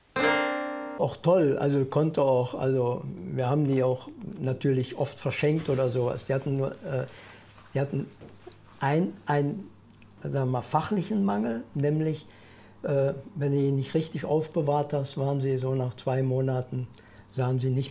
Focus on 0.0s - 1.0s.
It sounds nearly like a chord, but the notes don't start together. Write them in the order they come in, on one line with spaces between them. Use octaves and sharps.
C4 D4 A#3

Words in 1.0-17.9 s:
auch toll, also konnte auch, also wir haben die auch natürlich oft verschenkt oder sowas. Die hatten nur, äh, die hatten ein, ein sagen wir mal, fachlichen Mangel, nämlich äh, wenn du ihn nicht richtig aufbewahrt hast, waren sie so nach zwei Monaten, sahen sie nicht